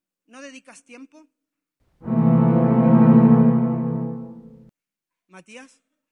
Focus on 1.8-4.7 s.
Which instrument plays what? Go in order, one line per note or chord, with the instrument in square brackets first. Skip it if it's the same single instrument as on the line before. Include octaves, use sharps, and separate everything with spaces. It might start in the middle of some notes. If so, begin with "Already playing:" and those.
[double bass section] C3 E3 F3 A3 A#3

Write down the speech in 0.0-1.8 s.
¿No dedicas tiempo,